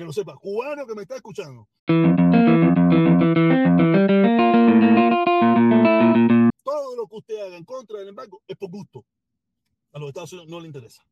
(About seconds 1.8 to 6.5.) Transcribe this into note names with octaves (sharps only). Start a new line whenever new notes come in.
E3
F2
F2
A#3
E3
F2
F2
E3
F2
E3
E3
C4
F2
E3
G3
G3
A#3
F4
A#3
A2
A#3
F4
F4
F4
A#2
A#2
A3
E4
A#2
A#2
A#2